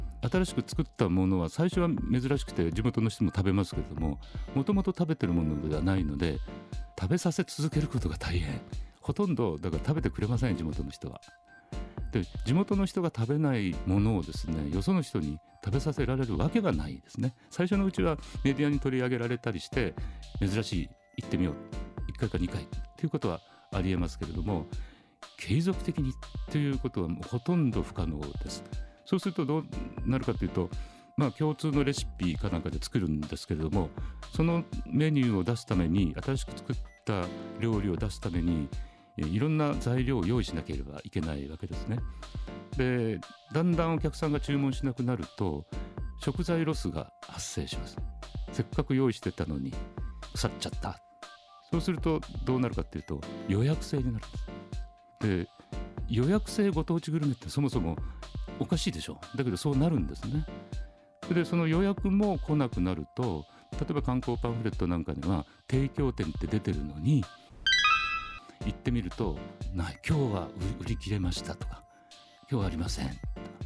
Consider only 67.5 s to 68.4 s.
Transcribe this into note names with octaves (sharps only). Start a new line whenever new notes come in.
G6
B6
G#6
D#6
E6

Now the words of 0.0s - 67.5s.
新しく作ったものは最初は珍しくて地元の人も食べますけれどももともと食べてるものではないので食べさせ続けることが大変。ほとんどだから食べてくれません地元の人は。で地元の人が食べないものをですねよその人に食べさせられるわけがないですね。最初のうちはメディアに取り上げられたりして珍しい行ってみよう 1回か2回 ということはありえますけれども継続的にということはほとんど不可能です。そうするとどうなるかというとまあ、共通のレシピかなんかで作るんですけれどもそのメニューを出すために新しく作った料理を出すためにいろんな材料を用意しなければいけないわけですね。でだんだんお客さんが注文しなくなると食材ロスが発生します。せっかく用意してたのに腐っちゃったそうするとどうなるかっていうと予約制になる。で予約制ご当地グルメってそもそもおかしいでしょ。だけどそうなるんですね。でその予約も来なくなると例えば観光パンフレットなんかには提供店って出てるのに